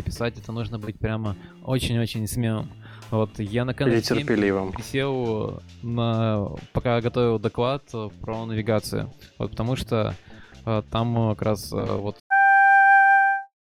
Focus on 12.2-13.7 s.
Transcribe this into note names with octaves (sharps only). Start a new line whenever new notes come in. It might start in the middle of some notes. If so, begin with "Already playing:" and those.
G5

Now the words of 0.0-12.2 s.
писать это нужно быть прямо очень-очень смелым. Вот я на Canary 7 присел на, пока готовил доклад про навигацию. Вот потому что там как раз э, вот